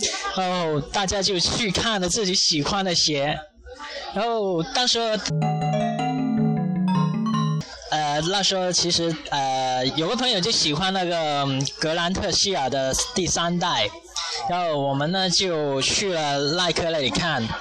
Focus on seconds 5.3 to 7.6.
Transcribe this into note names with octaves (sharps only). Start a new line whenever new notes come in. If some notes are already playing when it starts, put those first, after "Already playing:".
Already playing: D#3
A3 F#5
D#3 F#5
D#5
D#3 F5
C4 F#5
A3
D#3
F#3
F#3
A#5
D#3 C6
A3
C#6
D#3 C6